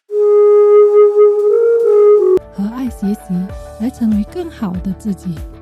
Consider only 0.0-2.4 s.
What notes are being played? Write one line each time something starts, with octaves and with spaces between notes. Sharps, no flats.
G#4
G#4
A#4
A#4
G#4
F#4